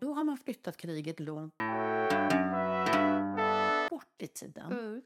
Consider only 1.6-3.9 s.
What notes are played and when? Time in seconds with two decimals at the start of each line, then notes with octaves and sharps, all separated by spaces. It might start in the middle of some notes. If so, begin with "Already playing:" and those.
Already playing: A2
1.68 F#4 C#5 E5 G5
2.10 G2
2.30 F#2
2.51 F#4 B4 E5
2.86 A2
2.93 G2
3.34 B3 D4 A4 E5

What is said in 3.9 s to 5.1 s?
bort i tiden. Mm.